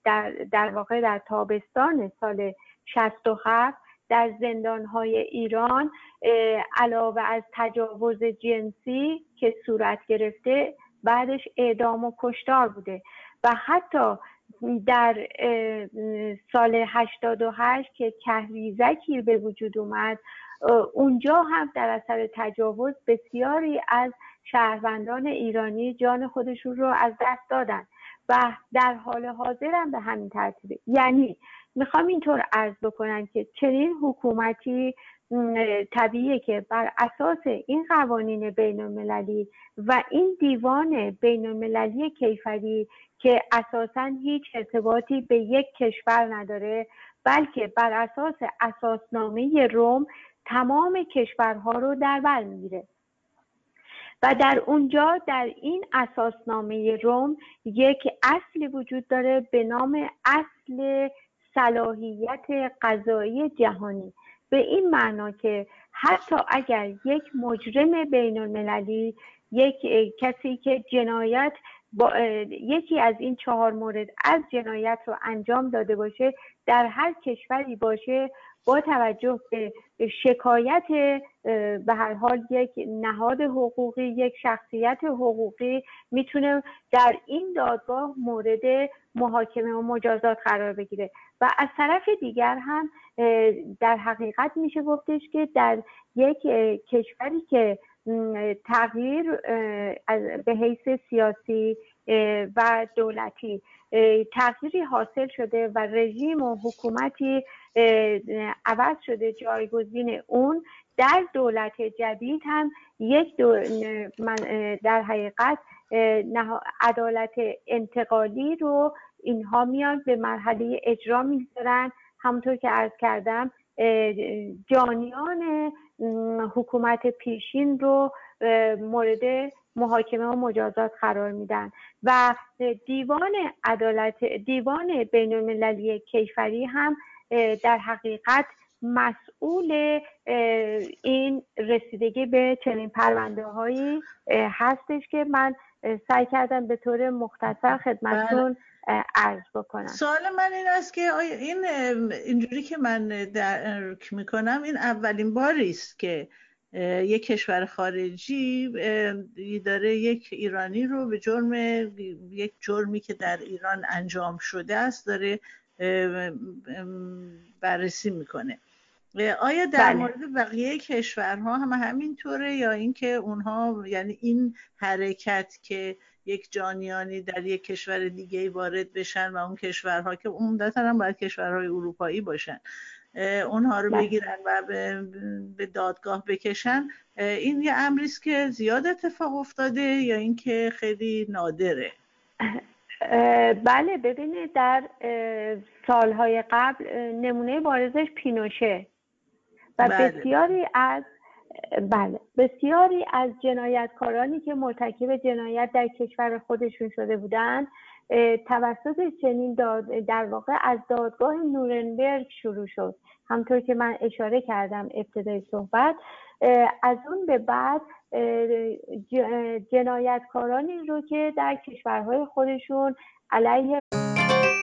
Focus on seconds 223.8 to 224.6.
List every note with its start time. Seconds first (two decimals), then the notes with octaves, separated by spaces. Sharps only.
223.92 C#3 G#3
224.16 F3 F4 D5 D7
224.29 F#4 C5 D5 F#5
224.43 G4 E7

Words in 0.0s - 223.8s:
در, در واقع در تابستان سال 67 در زندانهای ایران علاوه از تجاوز جنسی که صورت گرفته بعدش اعدام و کشتار بوده. و حتی در سال 88 که کهریزکی به وجود اومد اونجا هم در اثر تجاوز بسیاری از شهروندان ایرانی جان خودشون رو از دست دادن و در حال حاضر هم به همین ترتیبه. یعنی می‌خوام اینطور عرض بکنم که چنین حکومتی طبیعیه که بر اساس این قوانین بین المللی و این دیوان بین المللی کیفری که اساسا هیچ ارتباطی به یک کشور نداره بلکه بر اساس اساسنامه روم تمام کشورها رو در بر می‌گیره. و در اونجا در این اساسنامه روم یک اصلی وجود داره به نام اصل صلاحیت قضایی جهانی. به این معنا که حتی اگر یک مجرم بین المللی یک کسی که جنایت با یکی از این چهار مورد از جنایت رو انجام داده باشه در هر کشوری باشه با توجه به شکایت به هر حال یک نهاد حقوقی یک شخصیت حقوقی می‌تونه در این دادگاه مورد محاکمه و مجازات قرار بگیره. و از طرف دیگر هم در حقیقت میشه گفتش که در یک کشوری که تغییر به حیث سیاسی و دولتی. تغییری حاصل شده و رژیم و حکومتی عوض شده جایگزین اون. در دولت جدید هم یک در حقیقت عدالت انتقالی رو اینها میان به مرحله اجرا می‌ذارن همونطور که عرض کردم جانیان حکومت پیشین رو مورد محاکمه و مجازات قرار میدن. و دیوان عدالت دیوان بین المللی کیفری هم در حقیقت مسئول این رسیدگی به چنین پرونده هایی هستش که من سعی کردم به طور مختصر خدمتتون عرض بکنم. سوال من این است که آیا این اینجوری که من درک می‌کنم این اولین باری است که یک کشور خارجی داره یک ایرانی رو به جرم یک جرمی که در ایران انجام شده است داره بررسی می‌کنه. آیا در بله. مورد بقیه کشورها هم همینطوره یا اینکه اونها یعنی این حرکت که یک جانیانی در یک کشور دیگه وارد بشن و اون کشورها که عمدتا هم باید کشورهای اروپایی باشن اونها رو بله. بگیرن و به دادگاه بکشن این یه امریست که زیاد اتفاق افتاده یا اینکه خیلی نادره بله ببینید در سالهای قبل نمونه بارزش پینوشه و بله. بسیاری از بله بسیاری از جنایتکارانی که مرتکب جنایت در کشور خودشون شده بودند توسط چنین در واقع از دادگاه نورنبرگ شروع شد همطور که من اشاره کردم ابتدای صحبت از اون به بعد جنایتکارانی رو که در کشورهای خودشون علیه